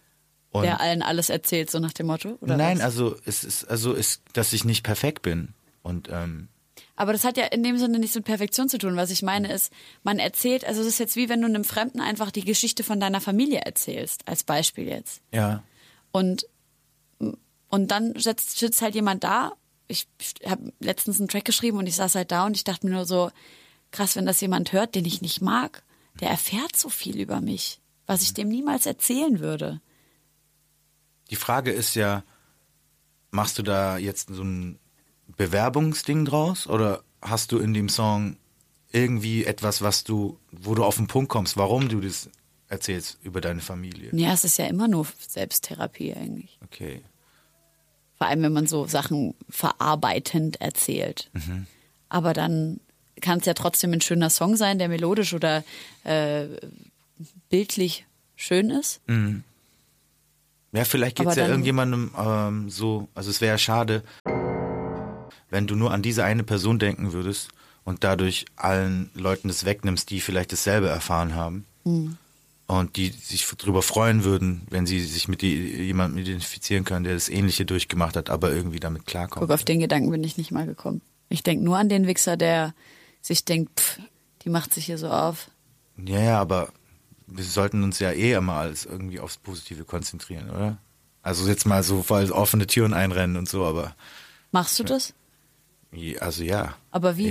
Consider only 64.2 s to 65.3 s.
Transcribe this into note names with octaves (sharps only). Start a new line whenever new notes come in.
F1 C#2 B2 C7